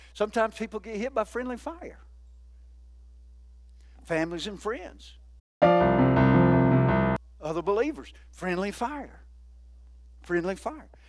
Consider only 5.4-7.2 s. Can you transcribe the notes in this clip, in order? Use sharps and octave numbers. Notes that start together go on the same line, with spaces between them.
F3 D5 F5
C2
C3
C2
F3
C2
C3
C2